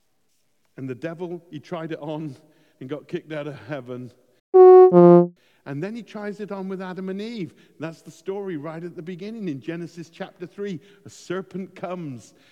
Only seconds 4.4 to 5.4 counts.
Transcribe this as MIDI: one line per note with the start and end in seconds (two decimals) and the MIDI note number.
4.54 4.85 66
4.92 5.19 53